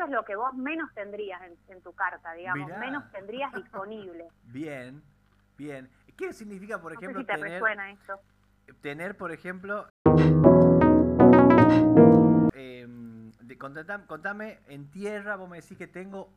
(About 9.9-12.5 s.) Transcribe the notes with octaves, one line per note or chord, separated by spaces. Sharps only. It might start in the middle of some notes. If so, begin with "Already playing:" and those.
E2 D#3
B2 E3 F#3 C#4 E4
E2 D#4
B2 F#3 B3 C#4 E4
D#4
C#4
E4
A#1 D#4
G#2 E3 A#3 E4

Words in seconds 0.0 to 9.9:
es lo que vos menos tendrías en, en tu carta, digamos, Mirá. menos tendrías disponible. Bien, bien. ¿Qué significa, por no ejemplo, si te tener, resuena esto. tener, por ejemplo,